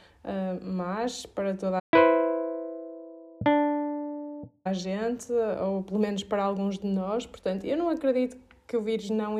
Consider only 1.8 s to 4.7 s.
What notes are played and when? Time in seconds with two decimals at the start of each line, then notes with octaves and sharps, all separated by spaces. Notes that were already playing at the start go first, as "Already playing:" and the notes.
1.93 E4 B4 C5
3.46 D4